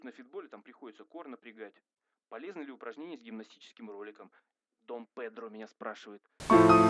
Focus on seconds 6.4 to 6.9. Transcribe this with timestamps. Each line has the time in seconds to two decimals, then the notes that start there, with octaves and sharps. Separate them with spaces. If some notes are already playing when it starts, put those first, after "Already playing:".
6.50 A2 F3 A3 C#6
6.69 D#6